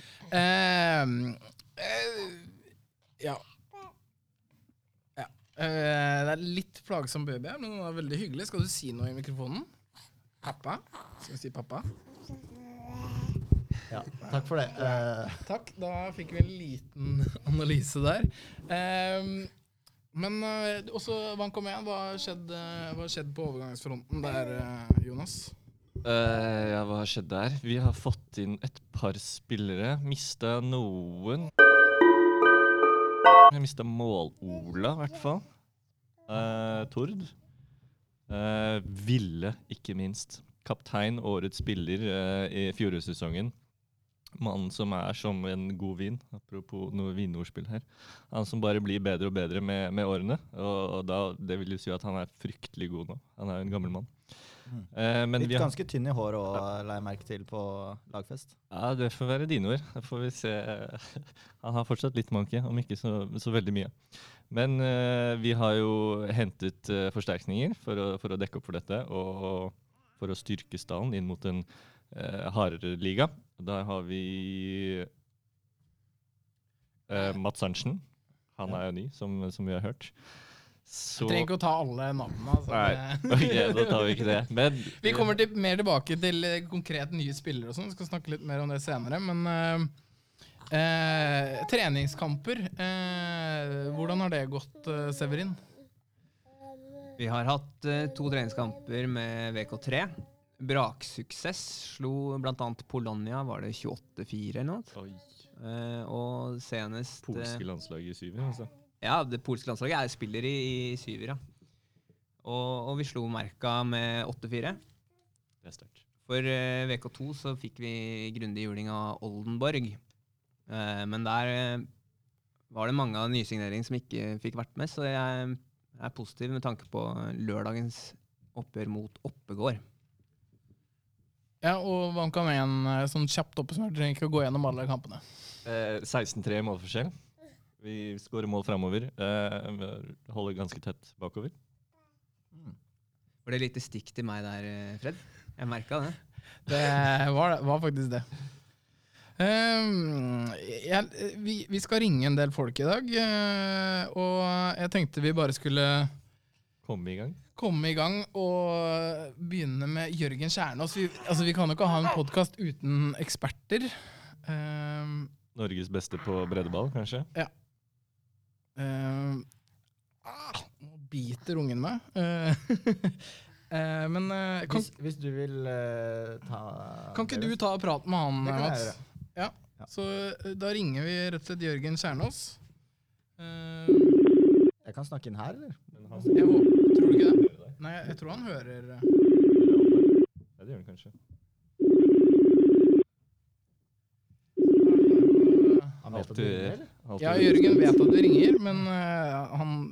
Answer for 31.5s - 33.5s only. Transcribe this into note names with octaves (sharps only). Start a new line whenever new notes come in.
A4 C#5
F4
A4 C#5
A4
C5 F5 A#5 C#6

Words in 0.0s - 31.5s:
Ehm, eh, ja. ja. Det er litt plagsom baby her, men den er veldig hyggelig. Skal du si noe i mikrofonen? Pappa? Skal vi si pappa? Ja, takk for det. Uh, Takk. Da fikk vi en liten analyse der. Um, men uh, også Vank om igjen. Hva har skjedd, skjedd på overgangsfronten der, Jonas? Eh, ja, hva har skjedd der? Vi har fått inn et par spillere. Mista noen.